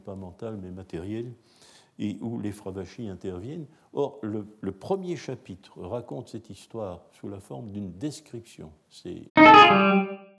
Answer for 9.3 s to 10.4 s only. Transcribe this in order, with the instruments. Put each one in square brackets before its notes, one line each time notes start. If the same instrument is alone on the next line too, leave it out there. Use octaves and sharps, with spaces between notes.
[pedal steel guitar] D#4
A4
G#4
F4
G3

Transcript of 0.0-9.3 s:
pas mental mais matériel. et où les Fravachis interviennent. Or, le, premier chapitre raconte cette histoire sous la forme d'une description. C'est